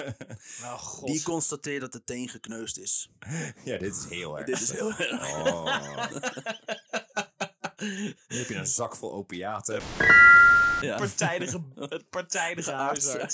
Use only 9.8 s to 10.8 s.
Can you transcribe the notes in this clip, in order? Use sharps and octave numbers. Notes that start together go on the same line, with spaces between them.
F6 G#6 A#6 B6